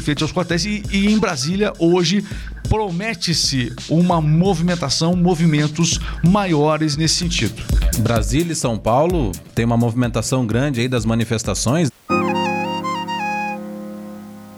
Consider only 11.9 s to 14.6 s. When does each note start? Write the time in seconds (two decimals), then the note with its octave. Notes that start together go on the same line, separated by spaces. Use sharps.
12.09 G#2 F3 C4 D#6
12.22 C6
12.28 G#5
12.34 A#5
12.46 G#5
12.65 A#5
12.83 C6
12.95 A#5
13.07 A#5
13.19 G#5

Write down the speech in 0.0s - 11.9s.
frente aos quartéis e, e em Brasília hoje promete-se uma movimentação, movimentos maiores nesse sentido. Brasília e São Paulo tem uma movimentação grande aí das manifestações,